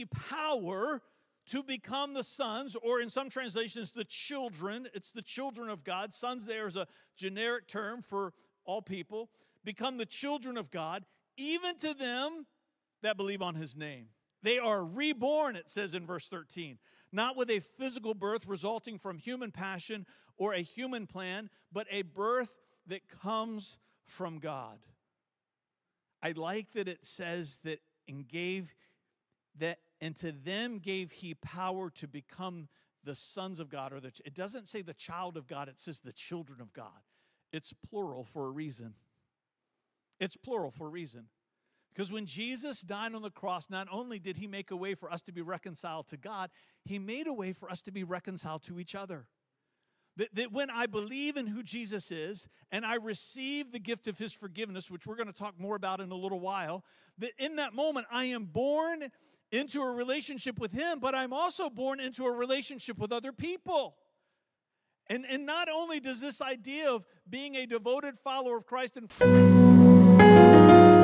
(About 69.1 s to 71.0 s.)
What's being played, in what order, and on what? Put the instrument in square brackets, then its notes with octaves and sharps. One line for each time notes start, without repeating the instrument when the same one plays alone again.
[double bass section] G#2 F#3 B3 [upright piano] B4
[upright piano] G#4
F4
D#4
F4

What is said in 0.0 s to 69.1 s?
power to become the sons, or in some translations, the children. It's the children of God. Sons there is a generic term for all people. Become the children of God, even to them that believe on his name. They are reborn, it says in verse 13, not with a physical birth resulting from human passion or a human plan, but a birth that comes from God. I like that it says that and gave that and to them gave he power to become the sons of God or the it doesn't say the child of God it says the children of God. It's plural for a reason. It's plural for a reason. Because when Jesus died on the cross, not only did he make a way for us to be reconciled to God, he made a way for us to be reconciled to each other. That, that when I believe in who Jesus is and I receive the gift of his forgiveness, which we're going to talk more about in a little while, that in that moment I am born into a relationship with him, but I'm also born into a relationship with other people. And, and not only does this idea of being a devoted follower of Christ and